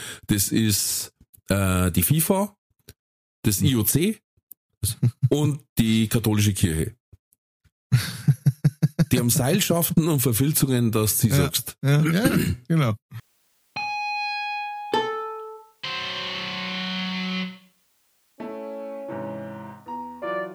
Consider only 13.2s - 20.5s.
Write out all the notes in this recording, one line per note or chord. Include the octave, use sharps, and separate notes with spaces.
G#5
A4
F#3 C5
A3 C#4 E4
G#2 C3 E3
E2 A#5
E3 F#3 F4 D5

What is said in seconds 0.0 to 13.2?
Das ist äh, die FIFA, das IOC und die katholische Kirche. Die haben Seilschaften und Verfilzungen, dass du Ja. sagst, Ja, ja, genau.